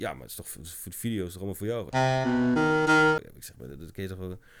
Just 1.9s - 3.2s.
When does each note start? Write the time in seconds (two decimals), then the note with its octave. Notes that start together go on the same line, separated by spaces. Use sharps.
1.94 C3
2.25 B2
2.56 D#3
2.88 D#3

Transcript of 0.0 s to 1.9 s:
Ja, maar het is toch voor de video, is toch allemaal voor jou?